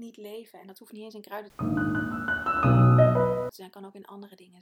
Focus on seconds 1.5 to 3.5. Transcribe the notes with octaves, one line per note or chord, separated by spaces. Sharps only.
A#1 G#2 D#3 A#3 D#6
F#6
F#6
E6
F#6
E6
E6
B1 B2 F#3 D#6
D#5
B4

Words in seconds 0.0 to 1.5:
niet leven. En dat hoeft niet eens in kruiden